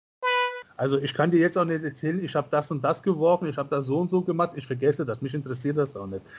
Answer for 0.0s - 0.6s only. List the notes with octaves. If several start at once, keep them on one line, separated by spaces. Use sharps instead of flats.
B4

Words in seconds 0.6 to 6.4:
Also ich kann dir jetzt auch nicht erzählen, ich habe das und das geworfen, ich habe das so und so gemacht, ich vergesse das, mich interessiert das auch nicht.